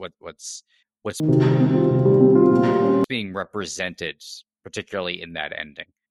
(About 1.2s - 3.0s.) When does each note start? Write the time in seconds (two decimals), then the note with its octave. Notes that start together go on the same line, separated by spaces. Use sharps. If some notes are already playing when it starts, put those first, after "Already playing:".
Already playing: D#3
1.28 C3
1.44 G3
1.60 C4
1.74 F4
1.90 C3
2.05 G3
2.21 C4
2.35 F4
2.51 A#2
2.66 G3
2.82 C#4